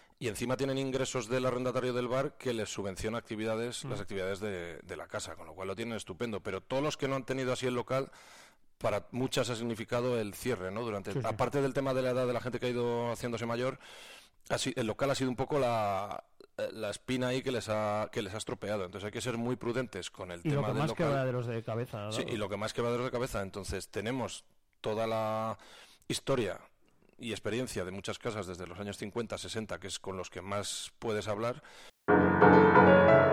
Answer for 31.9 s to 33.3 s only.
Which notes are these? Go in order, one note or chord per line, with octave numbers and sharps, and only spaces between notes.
F#1 E2 D3
F#1 E2 D3 A4
A4
A4
F#1 E2 D3 B4
C#5
E5
D3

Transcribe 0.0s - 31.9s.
y encima tienen ingresos del arrendatario del bar que les subvenciona actividades, las mm. actividades de, la casa, con lo cual lo tienen estupendo. Pero todos los que no han tenido así el local, para muchas ha significado el cierre, ¿no? Durante, aparte del tema de la edad de la gente que ha ido haciéndose mayor, así, el local ha sido un poco la, la espina ahí que les ha que les ha estropeado. Entonces hay que ser muy prudentes con el y tema lo que más quebraderos de cabeza. Sí, y lo que más quebraderos de cabeza. Entonces tenemos toda la historia y experiencia de muchas casas desde los años 50, 60, que es con los que más puedes hablar.